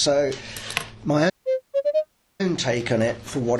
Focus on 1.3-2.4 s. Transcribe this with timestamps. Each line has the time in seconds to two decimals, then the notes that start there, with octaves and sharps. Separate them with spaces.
1.46 C5
1.74 C#5
1.85 D5
1.94 D#5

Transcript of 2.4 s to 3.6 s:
own take on it, for what